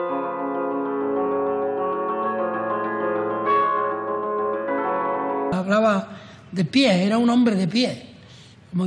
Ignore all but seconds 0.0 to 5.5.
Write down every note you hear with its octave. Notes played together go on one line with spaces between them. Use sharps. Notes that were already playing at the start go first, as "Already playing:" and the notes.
Already playing: F3 B4
C#3
A3
C#3
F3
C#3
A3
A2
F#3
A2
A3
A2
F#3
A2
A3
A2 C#5
F3
A2
G#3
A2
F3
A2
G#3
G#3 C#5
G#3
A2
A2
G#3
G#3
A2
A2
C#3 B4
A4
F#3 B4
C#3
A3
C#3